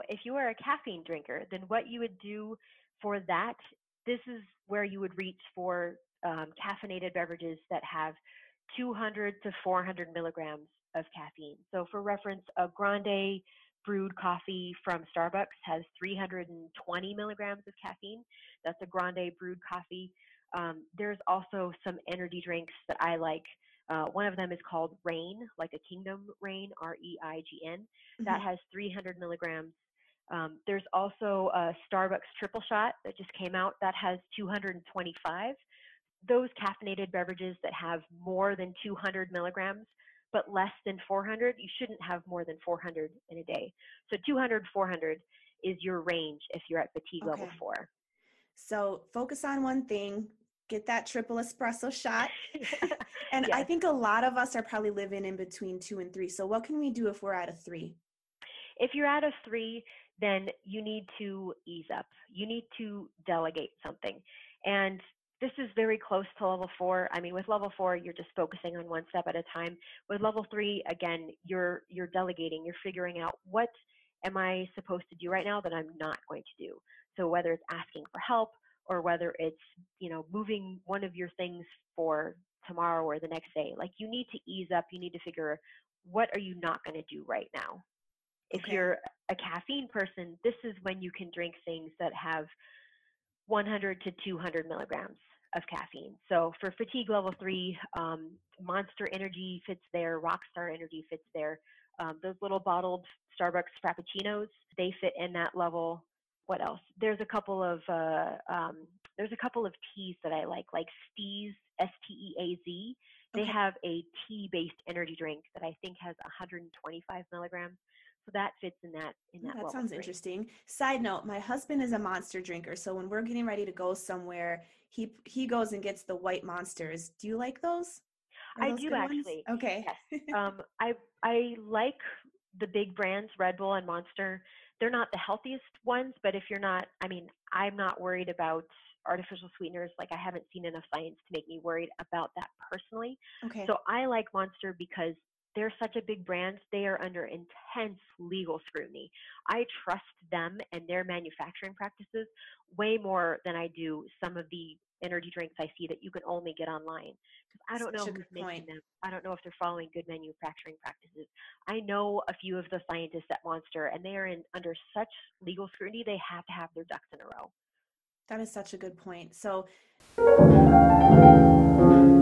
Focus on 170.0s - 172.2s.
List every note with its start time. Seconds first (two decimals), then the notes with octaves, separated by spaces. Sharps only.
170.18 A#4
170.27 C#5
170.37 D2 C#3 E3 D5
170.55 G5
170.66 F5
170.72 G5
170.90 A5
171.01 G5
171.08 D2 C#3 E3 F5
171.22 G5
171.78 C#3 F3 C#4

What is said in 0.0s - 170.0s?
if you are a caffeine drinker, then what you would do for that, this is where you would reach for um, caffeinated beverages that have 200 to 400 milligrams of caffeine. So, for reference, a grande brewed coffee from Starbucks has 320 milligrams of caffeine. That's a grande brewed coffee. Um, there's also some energy drinks that I like. Uh, one of them is called Reign, like a kingdom Reign, R E I G N. Mm-hmm. That has 300 milligrams. Um, there's also a Starbucks triple shot that just came out that has 225. Those caffeinated beverages that have more than 200 milligrams but less than 400, you shouldn't have more than 400 in a day. So 200, 400 is your range if you're at fatigue okay. level four. So focus on one thing, get that triple espresso shot. and yes. I think a lot of us are probably living in between two and three. So what can we do if we're at a three? If you're at a three, then you need to ease up. You need to delegate something. And this is very close to level four. I mean, with level four, you're just focusing on one step at a time. With level three, again, you're you're delegating. You're figuring out what am I supposed to do right now that I'm not going to do. So whether it's asking for help or whether it's you know moving one of your things for tomorrow or the next day, like you need to ease up. You need to figure what are you not going to do right now. If okay. you're a caffeine person, this is when you can drink things that have 100 to 200 milligrams of caffeine. So for fatigue level three, um, Monster Energy fits there, Rockstar Energy fits there. Um, those little bottled Starbucks Frappuccinos, they fit in that level. What else? There's a couple of uh, um, there's a couple of teas that I like, like Steaz, S T E A Z. They okay. have a tea-based energy drink that I think has 125 milligrams. So that fits in that in that. that sounds three. interesting. Side note: My husband is a monster drinker, so when we're getting ready to go somewhere, he he goes and gets the white monsters. Do you like those? I do actually. Ones? Okay. Yes. um, I I like the big brands, Red Bull and Monster. They're not the healthiest ones, but if you're not, I mean, I'm not worried about artificial sweeteners. Like I haven't seen enough science to make me worried about that personally. Okay. So I like Monster because they're such a big brand, they are under intense legal scrutiny. I trust them and their manufacturing practices way more than I do some of the energy drinks I see that you can only get online. Because I don't know who's making point. them. I don't know if they're following good manufacturing practices. I know a few of the scientists at Monster, and they are in under such legal scrutiny. They have to have their ducks in a row. That is such a good point. So